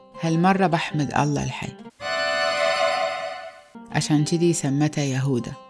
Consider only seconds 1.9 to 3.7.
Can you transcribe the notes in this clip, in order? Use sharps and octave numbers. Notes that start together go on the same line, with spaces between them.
D5 E5 F#5 C6 D#6 F#6